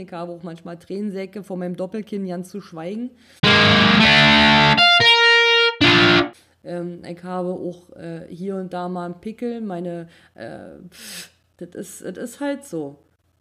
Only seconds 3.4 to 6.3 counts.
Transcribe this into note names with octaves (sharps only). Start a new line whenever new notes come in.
G#3 A#3
A3 D4
F5
A#4
D4 F4